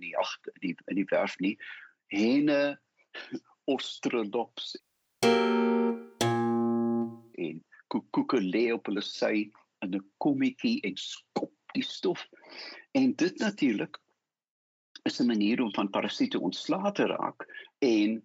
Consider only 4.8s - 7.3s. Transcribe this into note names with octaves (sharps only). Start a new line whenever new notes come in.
F#3 A#3 G4 A4
A#2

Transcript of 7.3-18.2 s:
en koekoeke lê op hulle sy in 'n kommetjie en skop die stof. En dit natuurlik is 'n manier om van parasiete ontslae te raak en